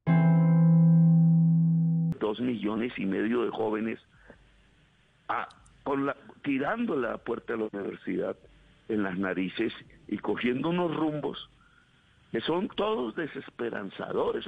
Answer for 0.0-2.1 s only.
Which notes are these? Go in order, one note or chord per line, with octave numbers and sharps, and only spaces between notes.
E3 C4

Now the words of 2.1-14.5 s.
dos millones y medio de jóvenes a, con la, tirando la puerta de la universidad en las narices y cogiendo unos rumbos que son todos desesperanzadores